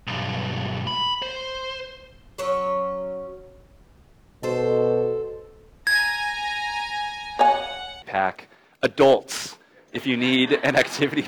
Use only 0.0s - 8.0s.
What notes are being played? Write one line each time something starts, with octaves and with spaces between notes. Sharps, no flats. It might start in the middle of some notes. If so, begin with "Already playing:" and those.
B1 G2
B5
C5
F#3 C#4 C#5
B2 A4 C5
G#5 A#5 G#6 A#6
C#5 F5 F#5 G#5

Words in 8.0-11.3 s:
pack, adults, if you need an activity